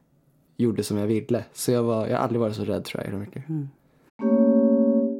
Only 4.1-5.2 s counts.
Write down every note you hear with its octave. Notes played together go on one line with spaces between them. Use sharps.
A3 A#3 C#4 G4 C#5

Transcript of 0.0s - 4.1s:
gjorde som jag ville. Så jag, var, jag har aldrig varit så rädd tror jag i hela mitt liv.